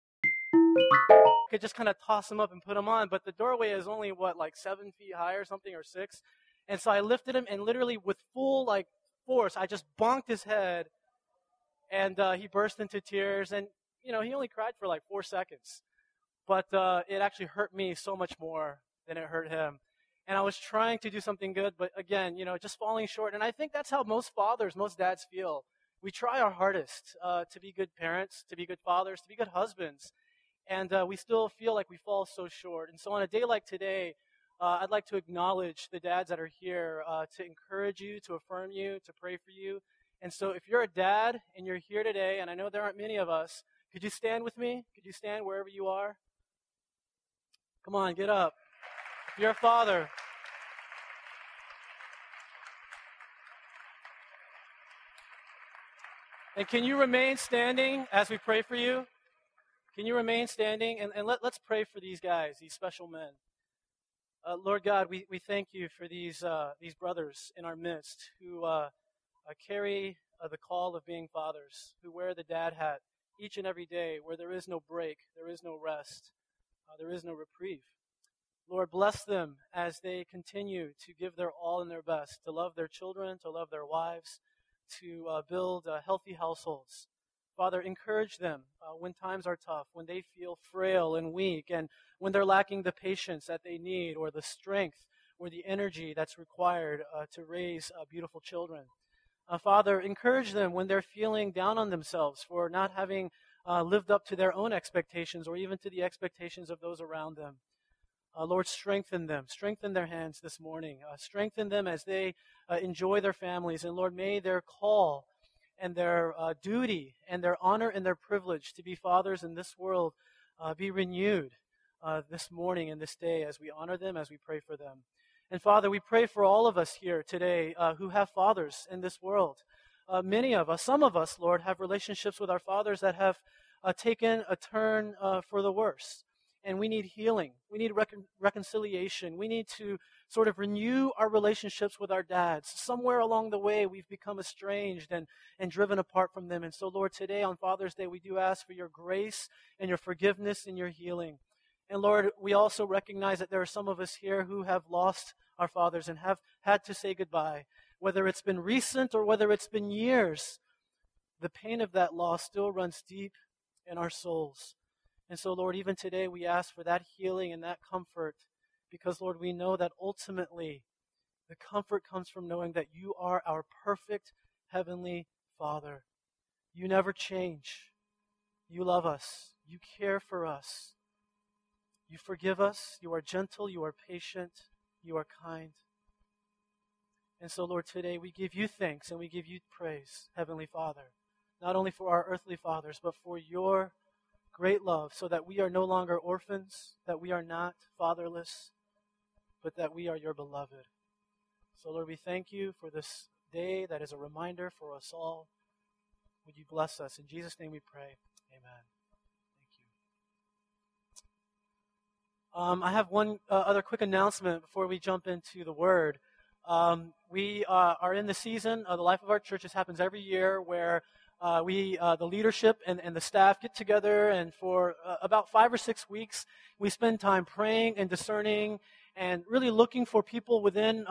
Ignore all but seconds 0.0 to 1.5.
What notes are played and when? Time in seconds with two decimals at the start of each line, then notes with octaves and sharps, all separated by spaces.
0.24 C7
0.53 E4
0.76 C5 D#7 F#7
0.91 C#6 D#6 E6 F#6 A6 B6
1.09 A4 C5 D#5 E5 G#5
1.25 A#5 F#7